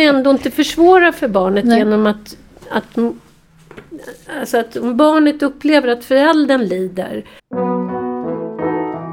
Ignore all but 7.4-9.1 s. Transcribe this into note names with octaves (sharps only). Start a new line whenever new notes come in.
F#3 B3
B3 F#4
E3 A3
E3 D#4 F#4 A4
E3